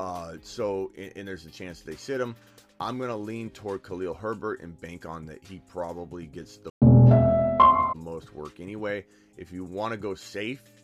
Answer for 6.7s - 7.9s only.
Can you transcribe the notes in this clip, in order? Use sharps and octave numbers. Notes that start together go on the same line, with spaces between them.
E1
E5
C6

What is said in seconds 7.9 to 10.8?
most work anyway. If you want to go safe,